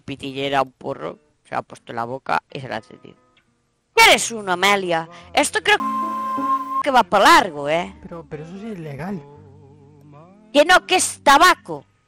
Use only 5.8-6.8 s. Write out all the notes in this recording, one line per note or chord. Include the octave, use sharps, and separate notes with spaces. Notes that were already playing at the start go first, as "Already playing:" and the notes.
Already playing: A3 C#4 C6
E4
C#4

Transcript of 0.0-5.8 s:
pitillera un porro. Se ha puesto en la boca y se la ha encendido. ¿Qué eres uno, Amelia? Esto creo